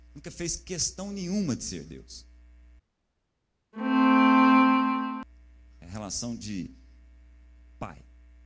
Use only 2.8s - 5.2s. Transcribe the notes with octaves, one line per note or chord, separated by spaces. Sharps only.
A3 C4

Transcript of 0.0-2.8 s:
nunca fez questão nenhuma de ser Deus.